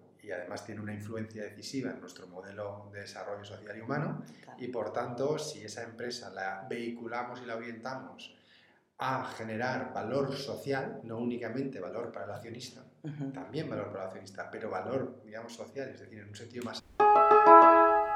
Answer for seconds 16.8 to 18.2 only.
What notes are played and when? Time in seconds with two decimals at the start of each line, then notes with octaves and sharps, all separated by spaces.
17.00 G#4
17.15 E5
17.31 G#4
17.46 E4
17.62 E5